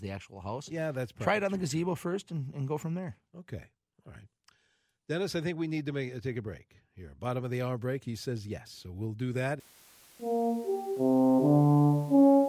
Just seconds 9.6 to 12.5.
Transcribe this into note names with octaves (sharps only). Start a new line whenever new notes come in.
A#3
G4
C3
D3
C#4